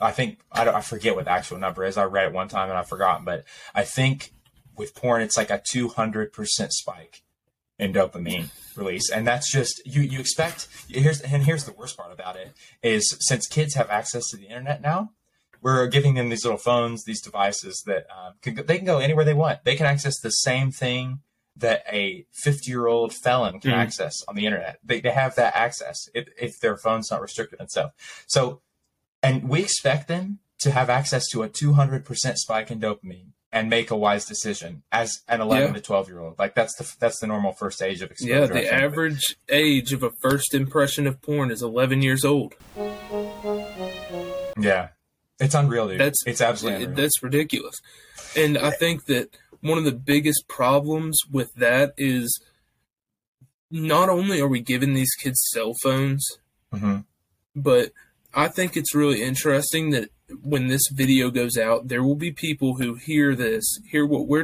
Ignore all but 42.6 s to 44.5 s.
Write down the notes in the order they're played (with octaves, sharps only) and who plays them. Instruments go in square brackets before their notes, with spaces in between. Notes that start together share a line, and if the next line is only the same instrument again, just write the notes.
[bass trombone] G#3 [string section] F#4
[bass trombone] G#3 [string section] A#4
[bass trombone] G#3 [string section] F5
[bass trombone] F#3 [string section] D#5
[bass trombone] F3 [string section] C#5